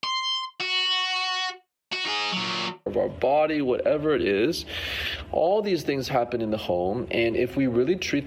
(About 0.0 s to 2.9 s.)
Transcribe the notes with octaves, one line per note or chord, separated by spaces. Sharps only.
C6
F#4
F#4
D#4 G#4
A#2 F#3